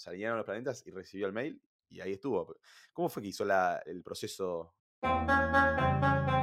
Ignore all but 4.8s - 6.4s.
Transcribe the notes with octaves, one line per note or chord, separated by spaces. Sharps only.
E2 E3 A#3 C4 E4
C#4
C#4
F2 C#3 E3 G3 C4
C#4
C4